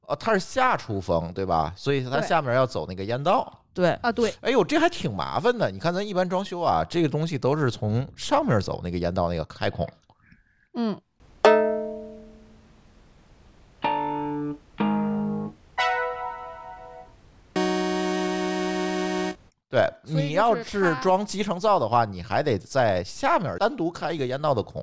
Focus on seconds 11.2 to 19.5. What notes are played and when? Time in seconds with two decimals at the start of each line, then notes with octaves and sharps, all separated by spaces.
11.45 A3 D#4
13.84 D3 D5 A5 A#5
14.80 G#2 D#3 G#3 A#4 A#5
15.78 B4 E5 F#5 A#5 B5
17.56 F#3 D#4 F#4